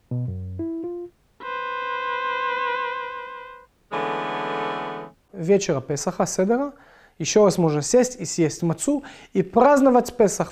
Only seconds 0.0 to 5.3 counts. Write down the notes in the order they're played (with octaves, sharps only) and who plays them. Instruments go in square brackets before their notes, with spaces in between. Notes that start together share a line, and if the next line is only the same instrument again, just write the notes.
[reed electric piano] B2
F#2
E4
F4
[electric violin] B4 C5
[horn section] D3 E3 G#3 A3 B3 C#4